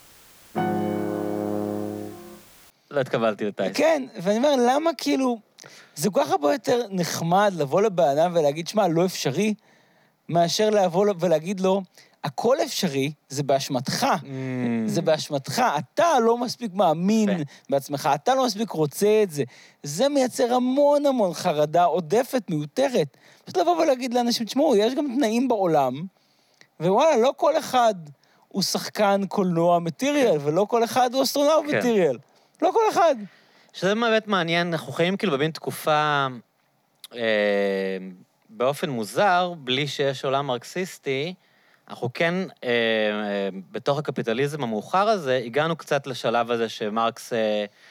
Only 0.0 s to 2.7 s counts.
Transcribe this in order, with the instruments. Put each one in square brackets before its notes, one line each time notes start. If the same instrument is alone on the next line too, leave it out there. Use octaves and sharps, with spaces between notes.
[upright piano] G#1 F3 F#5 [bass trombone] G#2